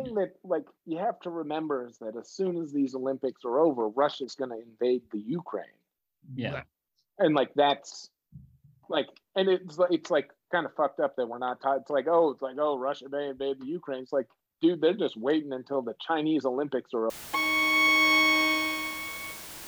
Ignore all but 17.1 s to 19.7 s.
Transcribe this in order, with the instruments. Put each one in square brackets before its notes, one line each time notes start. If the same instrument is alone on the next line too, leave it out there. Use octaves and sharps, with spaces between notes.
[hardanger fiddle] D#4 C#6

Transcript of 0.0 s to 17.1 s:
thing that like you have to remember is that as soon as these Olympics are over, Russia's going to invade the Ukraine, yeah. And like that's like, and it's like it's like kind of fucked up that we're not taught. It's like oh, it's like oh, Russia may invade the Ukraine. It's like, dude, they're just waiting until the Chinese Olympics are